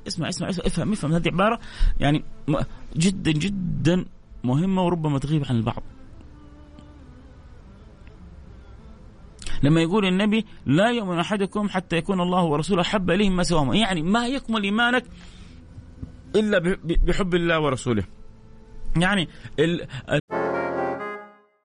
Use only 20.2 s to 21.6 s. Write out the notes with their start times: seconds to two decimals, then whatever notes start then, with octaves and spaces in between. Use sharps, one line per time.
20.31 F2 C3 F3 G#3 A3 C#4 A4
20.53 A#3 A#4
20.77 G4
20.99 G#3 G#4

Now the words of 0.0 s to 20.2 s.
اسمع اسمع, اسمع افهم افهم. هذه عبارة يعني جدا جدا مهمة وربما تغيب عن البعض. لما يقول النبي لا يؤمن أحدكم حتى يكون الله ورسوله أحب إليه مما سواهما يعني ما يكمل إيمانك إلا بحب الله ورسوله. يعني